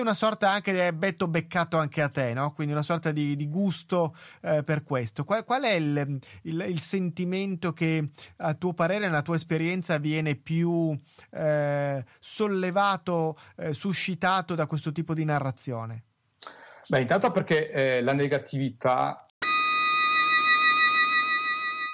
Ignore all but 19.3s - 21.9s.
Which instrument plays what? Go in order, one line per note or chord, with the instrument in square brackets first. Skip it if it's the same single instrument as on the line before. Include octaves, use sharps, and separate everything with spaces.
[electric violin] D#6 B6